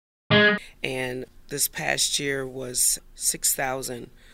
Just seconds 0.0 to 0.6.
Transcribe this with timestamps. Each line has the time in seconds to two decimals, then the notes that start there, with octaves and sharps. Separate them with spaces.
0.31 G#3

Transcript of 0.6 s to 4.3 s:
and this past year was 6,000